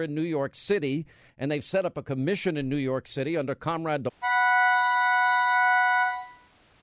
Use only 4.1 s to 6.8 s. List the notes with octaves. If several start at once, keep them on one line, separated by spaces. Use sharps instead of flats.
F#5 B5